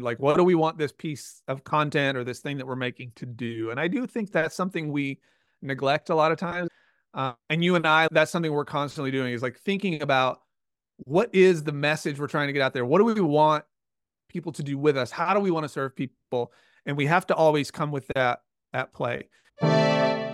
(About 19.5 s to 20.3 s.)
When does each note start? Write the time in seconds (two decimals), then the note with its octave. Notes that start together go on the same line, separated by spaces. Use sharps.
19.63 C3 D#3 A3 D5 E5